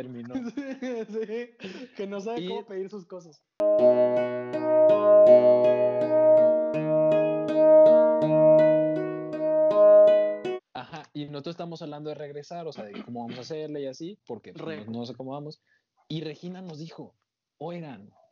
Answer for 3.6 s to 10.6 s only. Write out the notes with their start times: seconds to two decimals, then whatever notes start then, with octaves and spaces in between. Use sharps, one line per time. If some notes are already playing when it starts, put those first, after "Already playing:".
Already playing: G#3 D#4
3.79 B2
4.16 F#4
4.53 D#4
4.89 G#3
5.27 B2
5.64 G#4
6.01 D#4
6.37 A#3
6.74 D#3
7.12 G#4
7.48 D#4
7.86 A#3
8.22 D#3
8.59 B4
8.96 F#4
9.33 D#4
9.71 G#3
10.07 B4
10.45 F#4